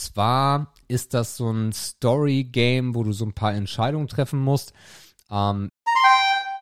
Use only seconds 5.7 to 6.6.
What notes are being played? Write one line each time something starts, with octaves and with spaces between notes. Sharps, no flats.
A#5
C6
G5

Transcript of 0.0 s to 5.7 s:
zwar ist das so ein Story-Game, wo du so ein paar Entscheidungen treffen musst. Ähm,